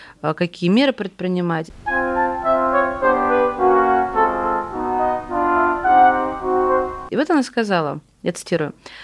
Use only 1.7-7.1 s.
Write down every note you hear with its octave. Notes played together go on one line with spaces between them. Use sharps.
C4 F4 G#5
A5
C4 F4 E5
C#5
B3 D4 G4 C5
B4
A#3 C#4 F#4
G#3 C4 F4 A4
A4
B3 D#4 F#4
D#5
B3 D4 F4
E5
C4 D#4 G4 F#5
C4 D#4 F#4
C5